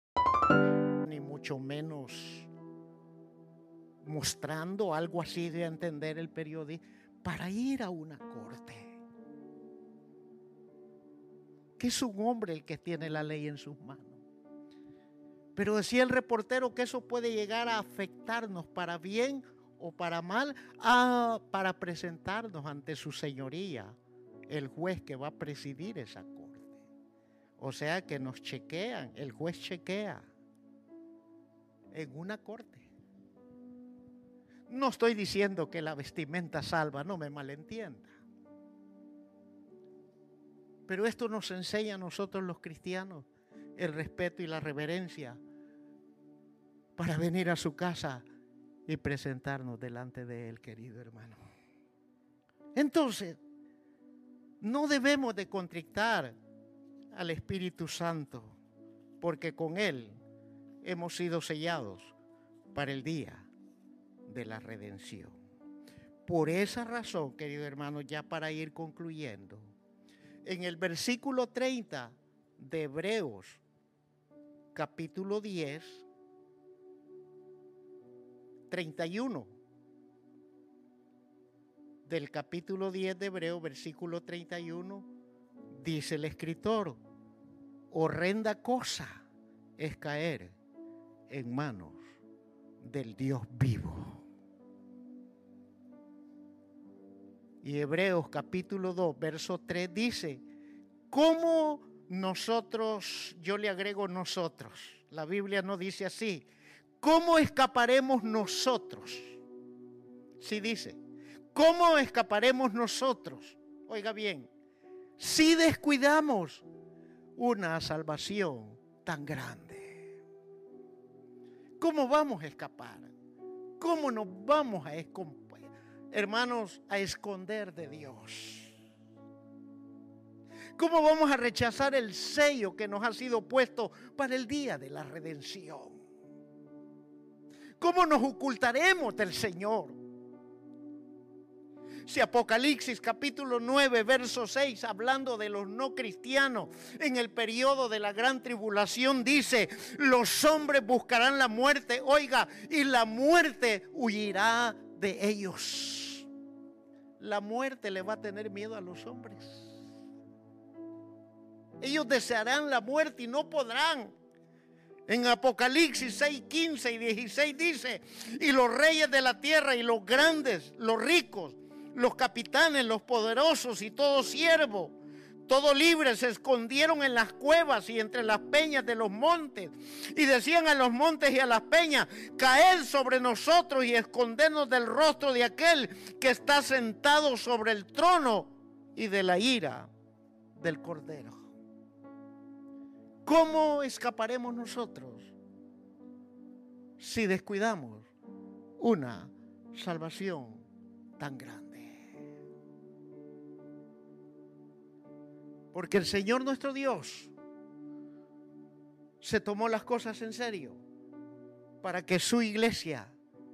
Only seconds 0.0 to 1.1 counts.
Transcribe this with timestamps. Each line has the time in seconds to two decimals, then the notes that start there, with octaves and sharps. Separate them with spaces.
0.17 B5
0.26 C6
0.34 D6
0.42 E6
0.50 D3 G3 B3 F6